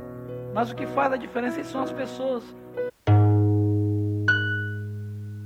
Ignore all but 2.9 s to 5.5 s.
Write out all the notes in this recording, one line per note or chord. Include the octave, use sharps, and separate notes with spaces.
G#2
F#6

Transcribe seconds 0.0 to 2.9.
Mas o que faz a diferença são as pessoas